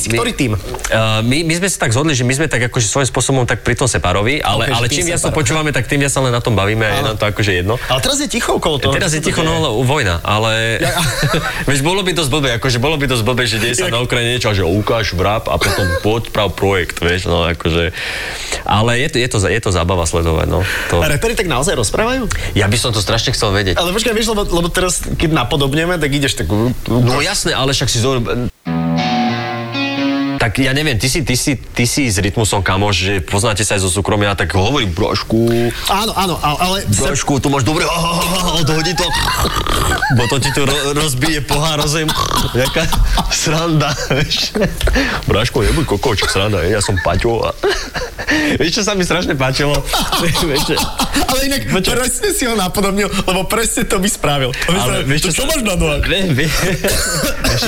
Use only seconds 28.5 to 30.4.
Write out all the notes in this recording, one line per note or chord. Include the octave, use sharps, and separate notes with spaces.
E2
A#2 F#5
A#2
C#4
C#3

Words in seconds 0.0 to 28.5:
si ktorý tým? Uh, my, my sme sa tak zhodli, že my sme tak akože svojím spôsobom tak pri tom separovi, ale, že ale čím viac to počúvame, tak tým viac sa len na tom bavíme a je nám to akože jedno. Ale teraz je ticho okolo toho. Teraz je to ticho, deje? no vojna, ale... Ja- Vieš, bolo by dosť blbé, akože bolo by dosť blbé, že deje sa na Ukrajine niečo, že ukáž vrap a potom poď prav projekt, vieš, no akože... Ale je to, je to, je to zábava sledovať, no. To... Reperi tak naozaj rozprávajú? Ja by som to strašne chcel vedieť. Ale počkaj, vieš, lebo, lebo teraz, keď napodobneme, tak ideš tak... No jasné, ale však si zober,